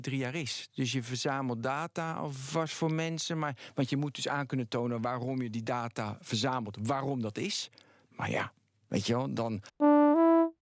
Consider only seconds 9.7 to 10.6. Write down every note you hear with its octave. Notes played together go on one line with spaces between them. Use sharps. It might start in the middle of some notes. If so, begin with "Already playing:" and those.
D4
E4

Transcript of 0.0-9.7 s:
drie jaar is. Dus je verzamelt data alvast voor mensen. Maar, want je moet dus aan kunnen tonen waarom je die data verzamelt. Waarom dat is. Maar ja, weet je wel, dan